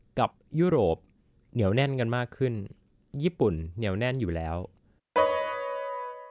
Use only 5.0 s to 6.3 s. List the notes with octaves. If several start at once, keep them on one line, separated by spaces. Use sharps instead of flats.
B4 C#5 D#5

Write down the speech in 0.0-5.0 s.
กับยุโรปเหนียวแน่นกันมากขึ้นญี่ปุ่นเหนียวแน่นอยู่แล้ว